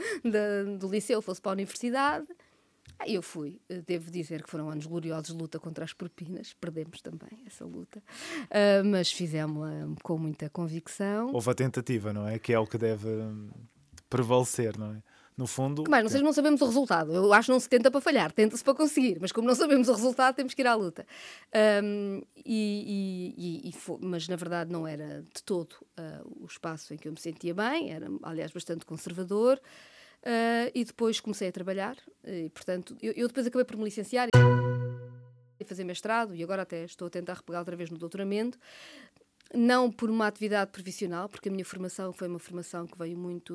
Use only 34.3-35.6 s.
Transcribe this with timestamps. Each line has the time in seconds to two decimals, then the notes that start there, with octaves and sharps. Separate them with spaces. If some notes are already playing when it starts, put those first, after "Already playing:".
34.33 B2 B4 F#6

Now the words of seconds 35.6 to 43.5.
e fazer mestrado, e agora até estou a tentar repegar outra vez no doutoramento, não por uma atividade profissional, porque a minha formação foi uma formação que veio muito